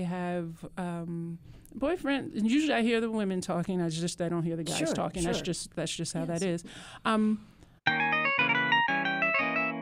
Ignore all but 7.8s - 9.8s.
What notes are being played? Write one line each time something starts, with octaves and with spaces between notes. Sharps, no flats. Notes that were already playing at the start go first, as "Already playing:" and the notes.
D#3 A#3 C#4 G5
G#5
D#5
C#5
C#3 E3 A#3 C#4 B4
A#4
B4
A#5
E3 G3 C#4 G#5
G5
E5
C#5
E3 A#3 C#4 D#5
E5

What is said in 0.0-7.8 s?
have um, boyfriend, and usually I hear the women talking. I just I don't hear the guys Sure, talking. That's just that's just how that Yes. is. Um,